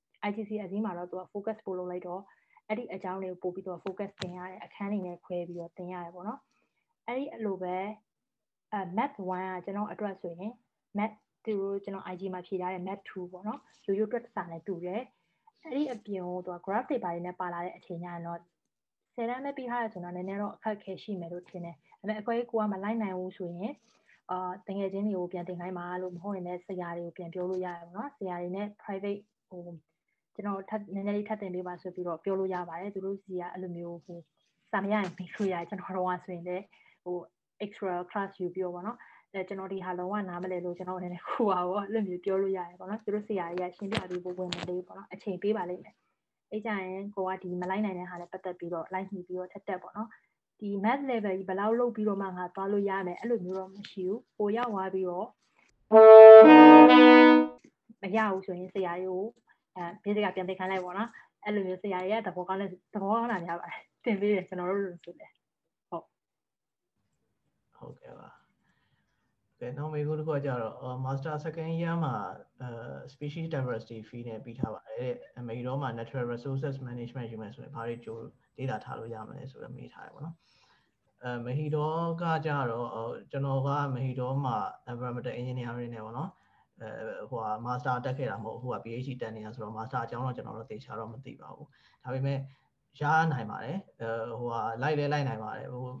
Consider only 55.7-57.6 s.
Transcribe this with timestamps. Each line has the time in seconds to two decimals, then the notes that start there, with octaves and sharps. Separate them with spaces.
55.92 A3
56.44 D3 B3 D#4
56.87 B3 D#4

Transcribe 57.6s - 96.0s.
မရဘူးဆိုရင်ဆရာကြီးကိုအဲဘေးစကပြန်သိခိုင်းလိုက်ပေါ့နော်အဲ့လိုမျိုးဆရာကြီးကသဘောကောင်းတဲ့သဘောကောင်းတာများပါတယ်တင်ပေးတယ်ကျွန်တော်တို့လို့ဆိုတယ်ဟုတ်ဟုတ်ကဲ့ပါ ကဲနောက်မေးခွန်းတစ်ခုကကြတော့ master second year မှာ အဲ species diversity fee နဲ့ပြီးထားပါတယ်တဲ့အမေတော့မှာ natural resources management ယူမယ်ဆိုရင်ဘာတွေကြို လေ့လာထားလို့ရမလဲဆိုတော့မေးထားရပါတော့အဲမဟီတော့ကကြတော့ကျွန်တော်ကမဟီတော့မှာ environmental engineering နဲ့ပေါ့နော် အဲဟိုဟာ master တက်ခဲ့တာမဟုတ်ဟိုဟာ PhD တက်နေတာဆိုတော့ master အကြောင်းတော့ကျွန်တော်တို့သိချာတော့မသိပါဘူး ဒါပေမဲ့ရနိုင်ပါတယ်အဲဟိုဟာလိုက်လဲလိုက်နိုင်ပါတယ်ဟို